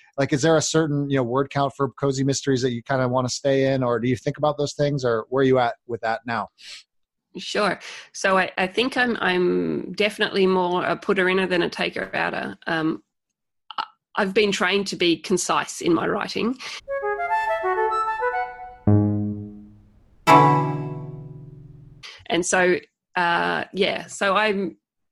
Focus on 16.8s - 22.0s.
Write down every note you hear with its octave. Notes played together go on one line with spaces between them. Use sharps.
C#5
G#4
F5
A5
E5
F#4
A4
E6
A5
B4
F#5
G#2
B2 D3 E3 C#4 E4 A4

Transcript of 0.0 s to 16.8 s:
like is there a certain you know word count for cozy mysteries that you kind of want to stay in or do you think about those things or where are you at with that now? Sure. So I, I, think I'm I'm definitely more a putter inner than a taker outer. Um, I've been trained to be concise in my writing,